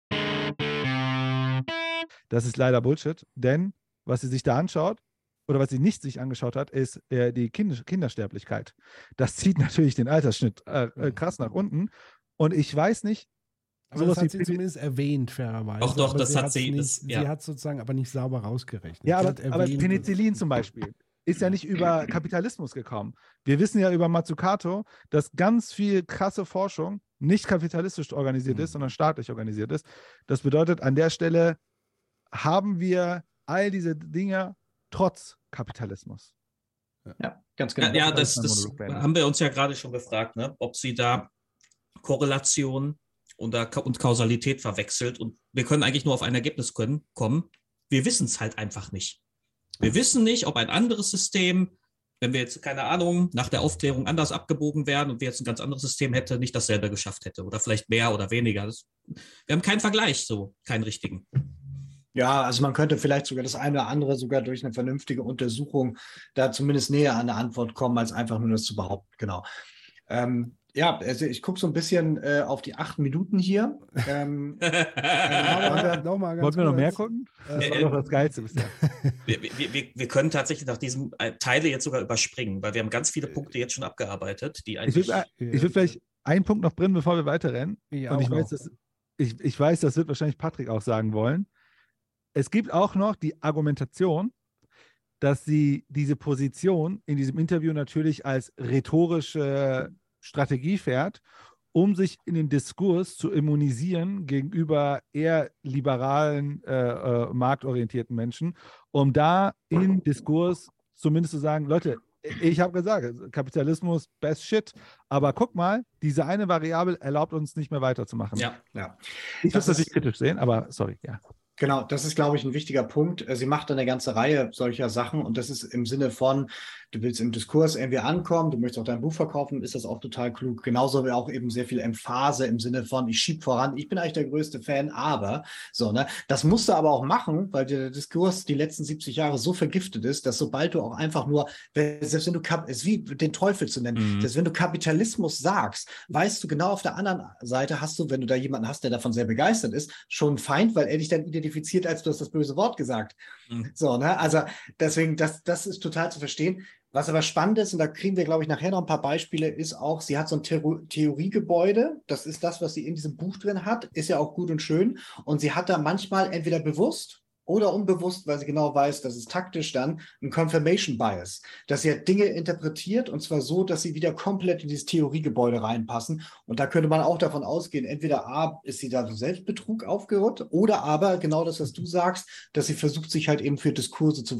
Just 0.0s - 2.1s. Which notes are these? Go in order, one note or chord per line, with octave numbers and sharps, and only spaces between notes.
D3 G#3
D3 A3
C3
E4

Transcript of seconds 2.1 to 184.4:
Das ist leider Bullshit, denn was sie sich da anschaut, oder was sie nicht sich angeschaut hat, ist äh, die kind Kindersterblichkeit. Das zieht natürlich den Altersschnitt äh, äh, krass nach unten. Und ich weiß nicht, aber sowas das hat sie zumindest erwähnt, fairerweise. Doch, doch, aber das sie hat sie- Nicht, das- ja. Sie hat sozusagen aber nicht sauber rausgerechnet. Ja, aber, hat aber Penicillin zum Beispiel ist ja nicht über Kapitalismus gekommen. Wir wissen ja über Mazzucato, dass ganz viel krasse Forschung nicht kapitalistisch organisiert ist, sondern staatlich organisiert ist. Das bedeutet, an der Stelle haben wir all diese Dinge trotz Kapitalismus. Ja, ganz genau. Ja, ja das, Das haben wir uns ja gerade schon gefragt, ne? ob sie da Korrelation und, da, und Kausalität verwechselt. Und wir können eigentlich nur auf ein Ergebnis können, kommen. Wir wissen es halt einfach nicht. Wir wissen nicht, ob ein anderes System, wenn wir jetzt, keine Ahnung, nach der Aufklärung anders abgebogen wären und wir jetzt ein ganz anderes System hätte, nicht dasselbe geschafft hätte. Oder vielleicht mehr oder weniger. Das, wir haben keinen Vergleich, so keinen richtigen. Ja, also man könnte vielleicht sogar das eine oder andere sogar durch eine vernünftige Untersuchung da zumindest näher an eine Antwort kommen, als einfach nur das zu behaupten. Genau. Ähm, ja, also ich gucke so ein bisschen äh, auf die acht Minuten hier. Ähm, Aber noch mal ganz Wollten wir noch mehr gucken? Das Äh, war doch das Geilste bisher. wir, wir, wir, wir können tatsächlich nach diesem äh, Teile jetzt sogar überspringen, weil wir haben ganz viele Punkte jetzt schon abgearbeitet, die Ich eigentlich. will, äh, ich will vielleicht einen Punkt noch bringen, bevor wir weiterrennen. Ja, Und ich weiß, dass, ich, ich weiß, das wird wahrscheinlich Patrick auch sagen wollen. Es gibt auch noch die Argumentation, dass sie diese Position in diesem Interview natürlich als rhetorische Strategie fährt, um sich in den Diskurs zu immunisieren gegenüber eher liberalen, äh, äh, marktorientierten Menschen, um da im Diskurs zumindest zu sagen, Leute, ich habe gesagt, Kapitalismus, best shit, aber guck mal, diese eine Variable erlaubt uns nicht mehr weiterzumachen. ja, ja. Ich würde Das ist- kritisch sehen, aber sorry, ja. Genau, das ist, glaube ich, ein wichtiger Punkt. Äh, Sie macht eine ganze Reihe solcher Sachen und das ist im Sinne von, du willst im Diskurs irgendwie ankommen, du möchtest auch dein Buch verkaufen, ist das auch total klug. Genauso wie auch eben sehr viel Emphase im Sinne von, ich schieb voran, ich bin eigentlich der größte Fan, aber so, ne? Das musst du aber auch machen, weil der Diskurs die letzten 70 Jahre so vergiftet ist, dass sobald du auch einfach nur, selbst wenn du, ist wie den Teufel zu nennen, Mhm. selbst wenn du Kapitalismus sagst, weißt du genau auf der anderen Seite hast du, wenn du da jemanden hast, der davon sehr begeistert ist, schon einen Feind, weil er dich dann identifiziert, als du hast das böse Wort gesagt. Mhm. So, ne? Also deswegen, das, das ist total zu verstehen. Was aber spannend ist, und da kriegen wir, glaube ich, nachher noch ein paar Beispiele, ist auch, sie hat so ein Theor Theoriegebäude. Das ist das, was sie in diesem Buch drin hat. Ist ja auch gut und schön. Und sie hat da manchmal entweder bewusst oder unbewusst, weil sie genau weiß, das ist taktisch dann, ein Confirmation Bias, dass sie halt Dinge interpretiert und zwar so, dass sie wieder komplett in dieses Theoriegebäude reinpassen. Und da könnte man auch davon ausgehen, entweder A, ist sie da Selbstbetrug aufgerührt oder aber genau das, was du sagst, dass sie versucht, sich halt eben für Diskurse zu